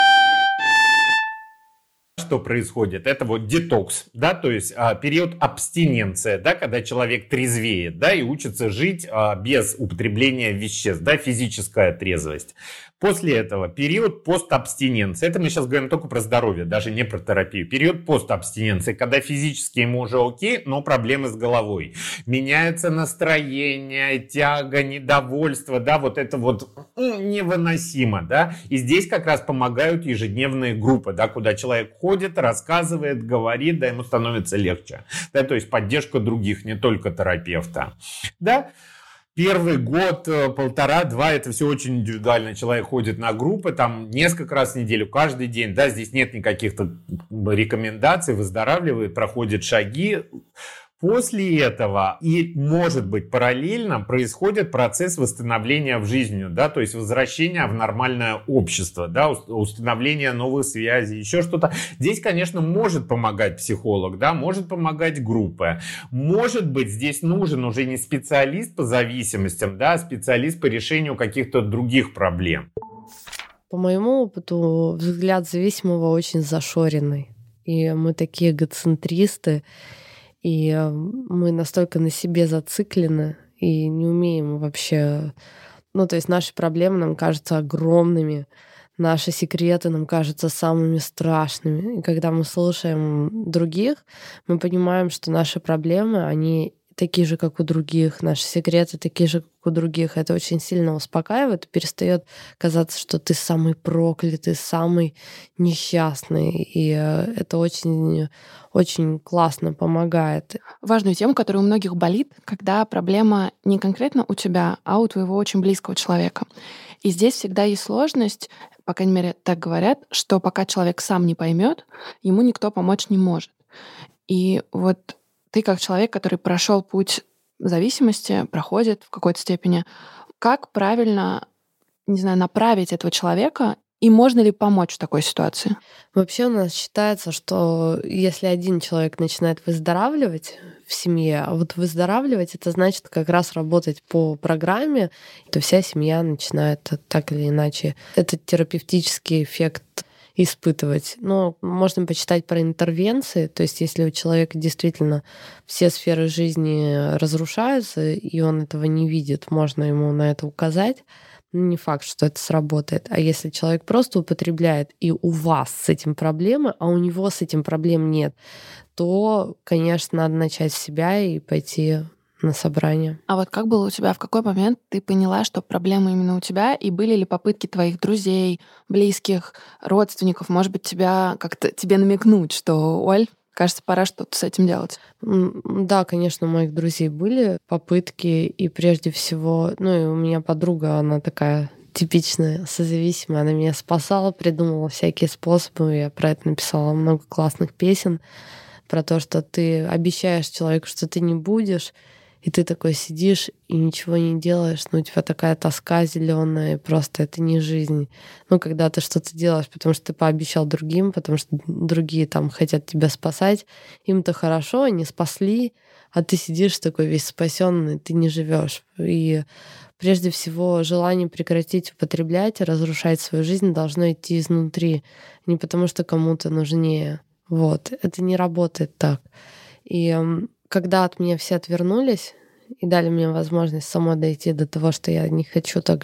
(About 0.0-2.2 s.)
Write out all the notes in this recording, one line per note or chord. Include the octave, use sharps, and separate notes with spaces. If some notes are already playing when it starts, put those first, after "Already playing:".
Already playing: G5
A5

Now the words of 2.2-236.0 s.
что происходит, это вот детокс, да, то есть а, период абстиненции, да, когда человек трезвеет, да, и учится жить а, без употребления веществ, да, физическая трезвость. После этого период постабстиненции. Это мы сейчас говорим только про здоровье, даже не про терапию. Период постабстиненции, когда физически ему уже окей, но проблемы с головой. Меняется настроение, тяга, недовольство, да, вот это вот невыносимо, да. И здесь как раз помогают ежедневные группы, да, куда человек ходит, рассказывает, говорит, да, ему становится легче. Да, то есть поддержка других, не только терапевта. Да, Первый год, э, полтора, два, это все очень индивидуально. Человек ходит на группы, там несколько раз в неделю, каждый день. Да, здесь нет никаких рекомендаций, выздоравливает, проходит шаги. После этого и, может быть, параллельно происходит процесс восстановления в жизни, да, то есть возвращения в нормальное общество, да, установление новых связей, еще что-то. Здесь, конечно, может помогать психолог, да, может помогать группа. Может быть, здесь нужен уже не специалист по зависимостям, да, а специалист по решению каких-то других проблем. По моему опыту, взгляд зависимого очень зашоренный. И мы такие эгоцентристы, и э, мы настолько на себе зациклены и не умеем вообще... Ну, то есть наши проблемы нам кажутся огромными, наши секреты нам кажутся самыми страшными. И когда мы слушаем других, мы понимаем, что наши проблемы, они такие же, как у других, наши секреты такие же, как у других. Это очень сильно успокаивает, перестает казаться, что ты самый проклятый, самый несчастный. И э, это очень, очень классно помогает. Важную тему, которая у многих болит, когда проблема не конкретно у тебя, а у твоего очень близкого человека. И здесь всегда есть сложность, по крайней мере, так говорят, что пока человек сам не поймет, ему никто помочь не может. И вот ты как человек, который прошел путь зависимости, проходит в какой-то степени, как правильно, не знаю, направить этого человека и можно ли помочь в такой ситуации? Вообще у нас считается, что если один человек начинает выздоравливать в семье, а вот выздоравливать это значит как раз работать по программе, то вся семья начинает так или иначе этот терапевтический эффект испытывать. Но можно почитать про интервенции, то есть если у человека действительно все сферы жизни разрушаются, и он этого не видит, можно ему на это указать не факт, что это сработает. А если человек просто употребляет, и у вас с этим проблемы, а у него с этим проблем нет, то, конечно, надо начать с себя и пойти на собрание. А вот как было у тебя, в какой момент ты поняла, что проблема именно у тебя, и были ли попытки твоих друзей, близких, родственников, может быть, тебя как-то тебе намекнуть, что, Оль, Кажется, пора что-то с этим делать. Да, конечно, у моих друзей были попытки, и прежде всего, ну и у меня подруга, она такая типичная созависимая, она меня спасала, придумала всякие способы, я про это написала много классных песен, про то, что ты обещаешь человеку, что ты не будешь, и ты такой сидишь и ничего не делаешь, но у тебя такая тоска зеленая, и просто это не жизнь. Ну, когда ты что-то делаешь, потому что ты пообещал другим, потому что другие там хотят тебя спасать, им-то хорошо, они спасли, а ты сидишь такой весь спасенный, ты не живешь. И прежде всего желание прекратить употреблять, разрушать свою жизнь должно идти изнутри, не потому что кому-то нужнее. Вот, это не работает так. И когда от меня все отвернулись и дали мне возможность самой дойти до того, что я не хочу так